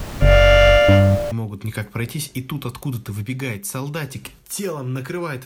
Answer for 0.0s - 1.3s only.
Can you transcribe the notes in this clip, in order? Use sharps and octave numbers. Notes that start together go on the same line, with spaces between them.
F#1 D5 F5
G2